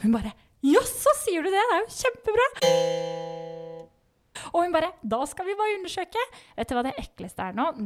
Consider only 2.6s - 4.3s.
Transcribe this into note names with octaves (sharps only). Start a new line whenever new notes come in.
E3 C5 D5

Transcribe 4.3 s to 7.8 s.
Og hun bare Da skal vi bare undersøke. Vet du hva det ekleste er nå?